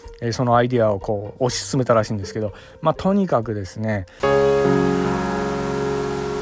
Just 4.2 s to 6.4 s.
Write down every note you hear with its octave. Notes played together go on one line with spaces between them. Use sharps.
C#2 G#4 C#5
C#3 F#3
C#2